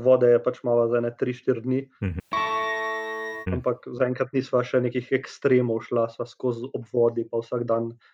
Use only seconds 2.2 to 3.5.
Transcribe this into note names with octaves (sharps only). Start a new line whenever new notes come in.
E4 A4 C#6 A#6